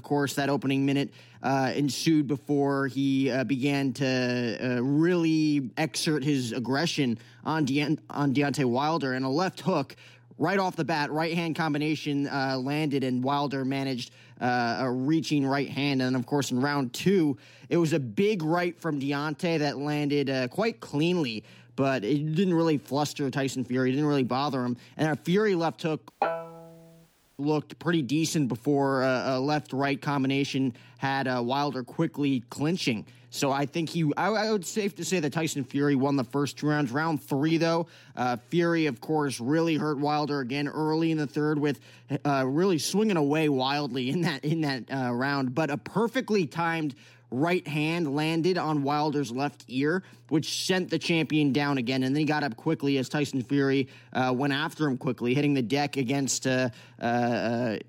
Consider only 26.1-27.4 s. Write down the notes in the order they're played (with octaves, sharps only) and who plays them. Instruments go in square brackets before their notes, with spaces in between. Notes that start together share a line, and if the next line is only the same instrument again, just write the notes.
[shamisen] E3 E4 G#5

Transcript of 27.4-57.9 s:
looked pretty decent before uh, a left right combination had uh, Wilder quickly clinching. So I think he, I, I, would safe to say that Tyson Fury won the first two rounds. Round three, though, uh, Fury, of course, really hurt Wilder again early in the third with uh, really swinging away wildly in that in that uh, round. But a perfectly timed right hand landed on Wilder's left ear, which sent the champion down again. And then he got up quickly as Tyson Fury uh, went after him quickly, hitting the deck against, uh, uh,